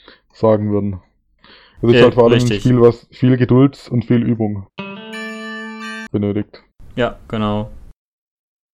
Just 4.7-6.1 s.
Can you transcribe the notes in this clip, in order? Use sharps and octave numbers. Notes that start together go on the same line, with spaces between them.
G3
A3
D6 A6 D7 F#7
D6 G6 A#6 D#7 F#7